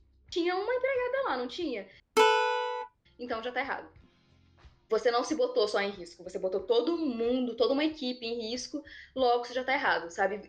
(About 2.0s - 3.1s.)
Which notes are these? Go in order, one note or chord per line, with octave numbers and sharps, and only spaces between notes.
A4 B4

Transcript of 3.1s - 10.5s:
Então já tá errado você não se botou só em risco, você botou todo mundo, toda uma equipe em risco, logo você já tá errado, sabe?